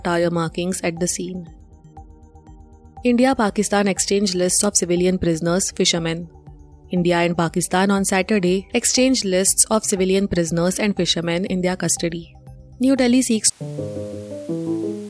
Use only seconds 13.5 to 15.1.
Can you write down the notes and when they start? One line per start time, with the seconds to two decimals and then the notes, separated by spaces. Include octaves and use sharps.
13.60 D3
13.78 G#2
13.96 G#2
14.12 G#2
14.31 D4
14.49 E3
14.66 A2
14.83 G#3